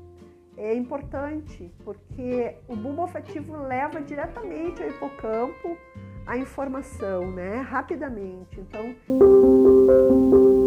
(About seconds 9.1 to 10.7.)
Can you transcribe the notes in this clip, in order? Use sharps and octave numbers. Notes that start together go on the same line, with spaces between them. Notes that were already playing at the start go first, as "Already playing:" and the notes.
Already playing: C4 C5
G4
C4
G4
C5
C4
G4